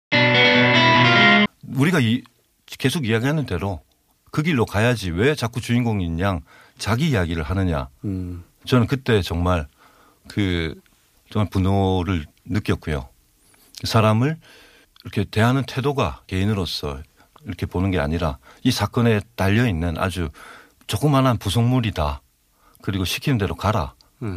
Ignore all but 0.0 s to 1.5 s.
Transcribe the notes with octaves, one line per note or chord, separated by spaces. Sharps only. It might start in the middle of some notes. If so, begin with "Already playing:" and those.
B2 D4
B3
D4
B2
B2 E4
B2
F4
G#3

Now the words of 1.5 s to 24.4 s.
우리가 이 계속 이야기하는 대로 그 길로 가야지 왜 자꾸 주인공인 양 자기 이야기를 하느냐? 음. 저는 그때 정말 그 정말 분노를 느꼈고요. 사람을 이렇게 대하는 태도가 개인으로서 이렇게 보는 게 아니라 이 사건에 달려 있는 아주 조그만한 부속물이다. 그리고 시키는 대로 가라. 음.